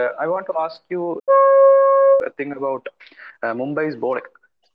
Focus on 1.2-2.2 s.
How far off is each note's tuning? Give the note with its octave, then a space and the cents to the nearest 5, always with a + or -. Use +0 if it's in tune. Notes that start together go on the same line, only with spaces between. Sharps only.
C#5 -25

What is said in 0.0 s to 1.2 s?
I want to ask you